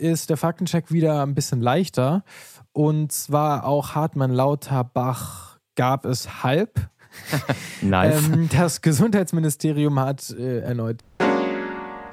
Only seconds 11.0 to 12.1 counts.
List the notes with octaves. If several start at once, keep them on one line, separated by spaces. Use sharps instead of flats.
F#3 G#3 A#3 C#4 D4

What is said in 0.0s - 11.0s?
ist der Faktencheck wieder ein bisschen leichter. Und zwar auch Hartmann Lauterbach gab es halb. nice. Ähm, das Gesundheitsministerium hat äh, erneut